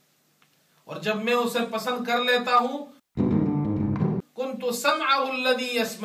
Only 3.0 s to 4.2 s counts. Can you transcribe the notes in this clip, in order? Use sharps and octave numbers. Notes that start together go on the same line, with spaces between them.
C#2 G2 B2
C#2 G2 D#3 A#3
D3
G#2
F#1 G#2
A#2 D#3 F#3 G3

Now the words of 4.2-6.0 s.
کن تو سم الدی